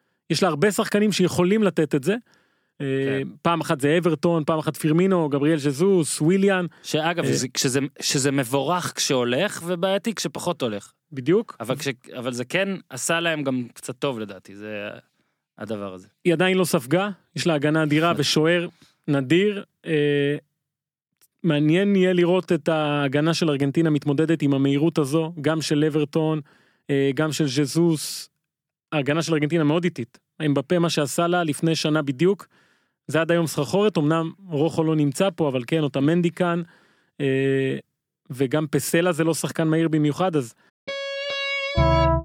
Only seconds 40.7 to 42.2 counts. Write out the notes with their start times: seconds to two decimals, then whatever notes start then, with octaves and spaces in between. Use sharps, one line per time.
40.88 C#5
41.30 C#5
41.77 C#2 C3 D#3 E4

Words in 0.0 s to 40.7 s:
יש לה הרבה שחקנים שיכולים לתת את זה. אה, כן. פעם אחת זה אברטון פעם אחת פירמינו גבריאל ז'זוס וויליאן שאגב שזה מבורך כשהולך ובעייתי כשפחות הולך. בדיוק אבל כש- אבל זה כן עשה להם גם קצת טוב לדעתי זה הדבר הזה. היא עדיין לא ספגה יש לה הגנה אדירה ושוער נדיר. מעניין יהיה לראות את ההגנה של ארגנטינה מתמודדת עם המהירות הזו גם של אברטון אה, גם של ז'זוס. ההגנה של ארגנטינה מאוד איטית. אמבפה מה שעשה לה לפני שנה בדיוק. זה עד היום סחרחורת אמנם רוחו לא נמצא פה אבל כן אותמנדי כאן. אה, וגם פסלה זה לא שחקן מהיר במיוחד אז